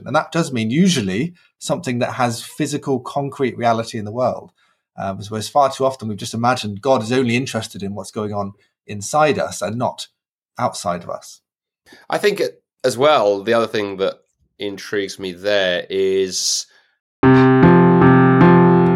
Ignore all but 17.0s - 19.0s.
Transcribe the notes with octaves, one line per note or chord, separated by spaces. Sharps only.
C3
F3
C3
F3